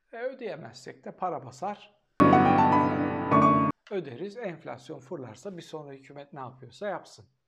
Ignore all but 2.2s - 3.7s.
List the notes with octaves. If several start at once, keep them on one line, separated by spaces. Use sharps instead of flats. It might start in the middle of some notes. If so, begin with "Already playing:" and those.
Already playing: A1 G2 D3 F#3 B3 C#6
F#5
G5
A5
B5
F#2 D3 A3 C#6
C#6